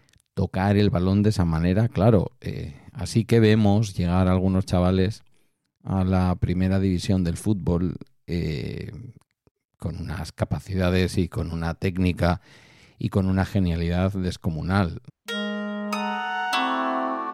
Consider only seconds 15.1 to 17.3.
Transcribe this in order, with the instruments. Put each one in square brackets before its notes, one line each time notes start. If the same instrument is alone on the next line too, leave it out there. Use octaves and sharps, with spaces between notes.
[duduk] G#3 [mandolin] A#4
[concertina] A4 [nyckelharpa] F#5 A#5 [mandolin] D#6
[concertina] A3 F#4 D5 [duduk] C4 [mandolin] E4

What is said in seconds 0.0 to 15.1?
tocar el balón de esa manera, claro, eh, así que vemos llegar algunos chavales a la primera división del fútbol eh, con unas capacidades y con una técnica y con una genialidad descomunal.